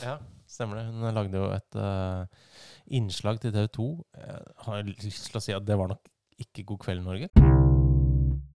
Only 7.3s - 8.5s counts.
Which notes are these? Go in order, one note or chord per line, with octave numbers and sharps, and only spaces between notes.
C2 D3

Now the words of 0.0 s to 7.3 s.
Ja, stemmer det. Hun lagde jo et eh, innslag til TV 2. Jeg har lyst til å si at det var nok ikke God kveld, Norge.